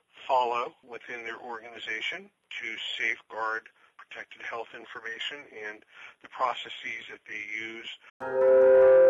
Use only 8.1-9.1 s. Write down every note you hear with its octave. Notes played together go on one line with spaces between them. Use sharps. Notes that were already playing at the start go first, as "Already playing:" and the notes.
C3 G#4 A#4
A4 B4
C3
G#4 A#4
F3
G4 A4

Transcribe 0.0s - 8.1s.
follow within their organization to safeguard protected health information and the processes that they use,